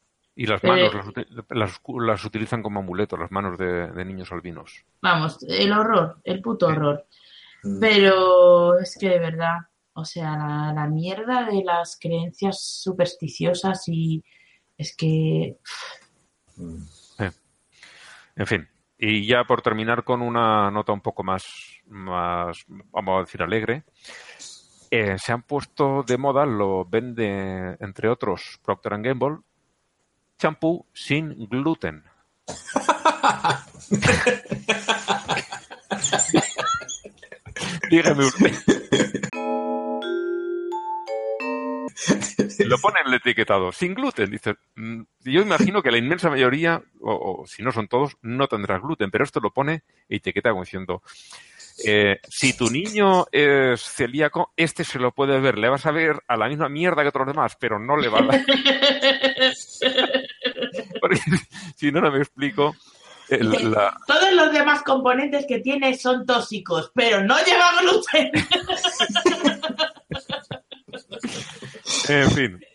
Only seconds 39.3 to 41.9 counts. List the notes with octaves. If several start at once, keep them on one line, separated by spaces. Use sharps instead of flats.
B3 E4 A4 C#5 D#5 G#5
F4 G4
A5
A4 C#5 G5
C4 A#4 D5 A#5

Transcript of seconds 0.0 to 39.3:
Y las Eh, manos las, las, las utilizan como amuletos, las manos de, de niños albinos. Vamos, el horror, el puto horror. Mm. Pero es que de verdad, o sea, la, la mierda de las creencias supersticiosas y es que Mm. En fin. Y ya por terminar con una nota un poco más, más vamos a decir, alegre. eh, se han puesto de moda, lo vende, entre otros, Procter Gamble, champú sin gluten. Dígame usted.